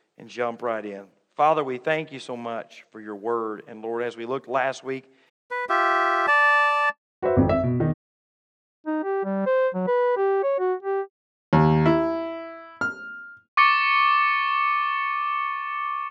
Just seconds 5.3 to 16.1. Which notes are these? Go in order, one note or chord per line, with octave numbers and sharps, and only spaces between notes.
B4
F4 G4 E5
D5 A5
F#4 B4 C5 E5
G#1 F2
E5
B2
E2 D#3 D#4
D#4
G4
G3
C5
F#3
B4
G4
C#5
F#4
G4
D#2
E4
F6
C#6 D6 A6 C#7 G7